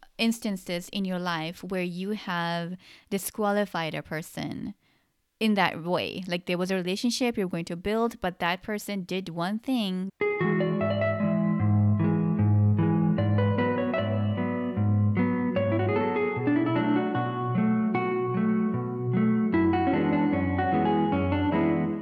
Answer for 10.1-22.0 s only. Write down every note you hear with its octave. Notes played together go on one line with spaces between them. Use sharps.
G#4
E3 G#3 F#4
D5
G#2 E5
D5
E5
E3 G#3
G#2
E3 G#3
G#2
E3 G#3
G#2 D5
B4
F#3 B3 B4
C#5
E5
G#2 D5
F#3 B3
G#2
F#3 B3
G#2 C#5
E4
F#4
G#4
F#3 B3 A4
G#4
B2
D4
E4
E4
F#3 A3 D4
F#4
B2 F#4
F#3 A3
B2 F#4
F#3 A3
B2
F#3 A3
F#2 E4
F#4
C#4
E3 G#3 B3 D4
D4
F#2 C#4
F#4
E3 G#3 B3
G#4
F#2 C#4
D4
E3 G#3 B3 E4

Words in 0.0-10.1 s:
instances in your life where you have disqualified a person in that way? Like there was a relationship you're going to build, but that person did one thing